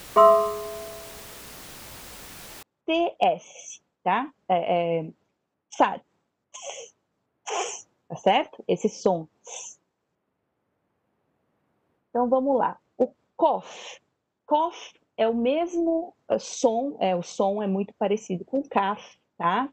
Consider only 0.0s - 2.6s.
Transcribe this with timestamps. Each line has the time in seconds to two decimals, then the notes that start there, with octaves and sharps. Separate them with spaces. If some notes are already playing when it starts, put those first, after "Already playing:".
0.16 G#4 E5 C6 D#6 E6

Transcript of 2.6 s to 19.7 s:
TS, tá? É, é, SAD. Tá certo? Esse som. Então vamos lá. O cough. Cough é o mesmo é, som, é, o som é muito parecido com CAF, tá?